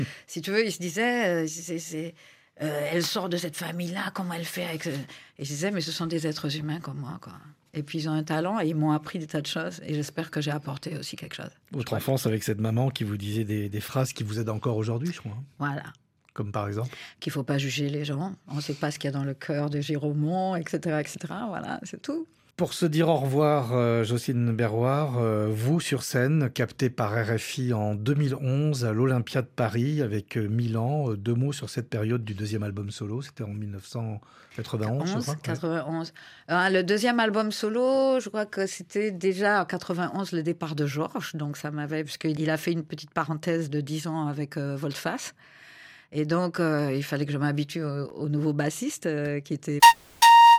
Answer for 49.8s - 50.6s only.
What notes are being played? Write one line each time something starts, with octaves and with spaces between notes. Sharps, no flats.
A#5
A#5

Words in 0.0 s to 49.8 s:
si tu veux, ils se disaient, euh, c'est- euh, elle sort de cette famille-là, comment elle fait avec... Et je disais, mais ce sont des êtres humains comme moi, quoi. Et puis ils ont un talent et ils m'ont appris des tas de choses et j'espère que j'ai apporté aussi quelque chose. Votre enfance avec cette maman qui vous disait des, des phrases qui vous aident encore aujourd'hui, je crois. hein. Voilà. Comme par exemple. Qu'il faut pas juger les gens. On ne sait pas ce qu'il y a dans le cœur de Giromont, etc., etc. Voilà, c'est tout. Pour se dire au revoir, euh, Jocelyne Berroir, euh, vous sur scène, capté par RFI en 2011 à l'Olympia de Paris avec euh, Milan. Deux mots sur cette période du deuxième album solo, c'était en 1991, je 11, crois. Ouais. 91. Ah, le deuxième album solo, je crois que c'était déjà en 91 le départ de Georges. Donc ça m'avait, puisqu'il a fait une petite parenthèse de 10 ans avec euh. Et donc, euh, il fallait que je m'habitue au, au nouveau bassiste, euh, qui était